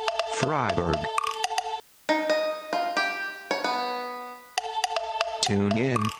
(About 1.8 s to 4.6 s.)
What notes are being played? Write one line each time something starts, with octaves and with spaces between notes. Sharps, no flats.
D#4
D#5
F4
G4
C#5
B3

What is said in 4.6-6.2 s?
Tune in,